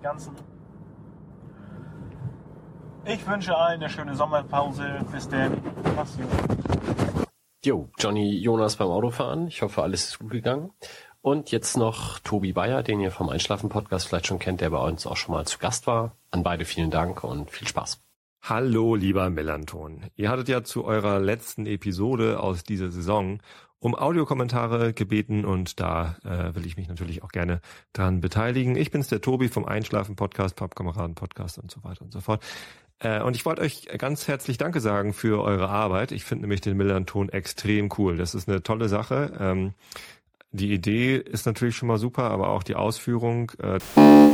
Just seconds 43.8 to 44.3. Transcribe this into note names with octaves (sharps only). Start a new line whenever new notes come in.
D2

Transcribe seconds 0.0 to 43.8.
Ganzen. Ich wünsche allen eine schöne Sommerpause. Bis dann. Mach's gut. Jo, Johnny Jonas beim Autofahren. Ich hoffe, alles ist gut gegangen. Und jetzt noch Tobi Bayer, den ihr vom Einschlafen-Podcast vielleicht schon kennt, der bei uns auch schon mal zu Gast war. An beide vielen Dank und viel Spaß. Hallo, lieber Melanton. Ihr hattet ja zu eurer letzten Episode aus dieser Saison um Audiokommentare gebeten und da äh, will ich mich natürlich auch gerne dran beteiligen. Ich bin's, der Tobi vom Einschlafen-Podcast, Pappkameraden-Podcast und so weiter und so fort. Äh, und ich wollte euch ganz herzlich Danke sagen für eure Arbeit. Ich finde nämlich den Millanton extrem cool. Das ist eine tolle Sache. Ähm, die Idee ist natürlich schon mal super, aber auch die Ausführung, äh,